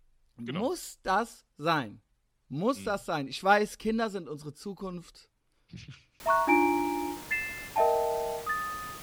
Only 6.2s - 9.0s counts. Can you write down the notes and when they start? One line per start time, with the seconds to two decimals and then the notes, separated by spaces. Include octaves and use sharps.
6.26 E5 A#5 C#6 F#6
6.47 D4 D#4 F4 G#5 A#5 D7
7.31 A6 C7 E7
7.76 A#4 D#5 E5 G5 A5
8.46 D#6 A6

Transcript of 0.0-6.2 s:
Genau. Muss das sein? Muss das sein? Ich weiß, Kinder sind unsere Zukunft.